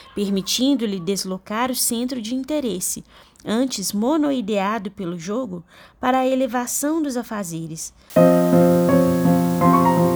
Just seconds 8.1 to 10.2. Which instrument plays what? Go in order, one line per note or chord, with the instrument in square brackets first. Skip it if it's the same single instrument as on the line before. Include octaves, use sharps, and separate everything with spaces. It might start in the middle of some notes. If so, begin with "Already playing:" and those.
[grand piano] F3 C4 D#5
F3 C4
F3 C4 C#5
F3 C4
F3 C4 C6
C#6
A#5
F3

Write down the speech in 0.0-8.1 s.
permitindo-lhe deslocar o centro de interesse, antes monoideado pelo jogo, para a elevação dos afazeres,